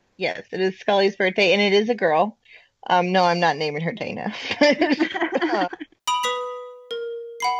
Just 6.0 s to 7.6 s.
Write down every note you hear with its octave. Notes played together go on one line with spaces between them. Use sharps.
B5 D#6 D7 F7 F#7
B4 D#6 B6 F7
A#4
F#5 B5 C7